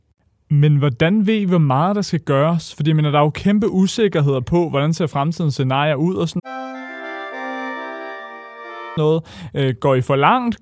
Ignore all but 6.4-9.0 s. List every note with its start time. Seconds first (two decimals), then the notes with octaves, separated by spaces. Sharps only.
6.45 C4 E5 G5
6.74 F5 A5
6.89 E4 G4
7.03 D5 F5
7.32 C4 A#4 D5
7.76 E4 G4
8.19 A#3
8.64 F4 A4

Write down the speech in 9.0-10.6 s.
noget. Øh, går I for langt?